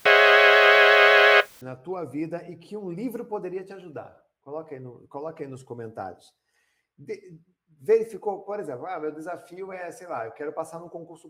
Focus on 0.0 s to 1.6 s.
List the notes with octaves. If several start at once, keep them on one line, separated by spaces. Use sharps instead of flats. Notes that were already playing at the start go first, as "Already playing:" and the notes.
G#4 C5 C#5 D#5 E5 F#5